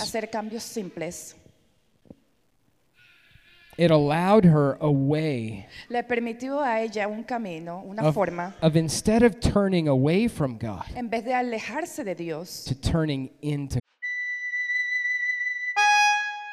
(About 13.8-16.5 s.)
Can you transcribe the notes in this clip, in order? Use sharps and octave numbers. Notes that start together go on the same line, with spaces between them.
B6
G#5 G#6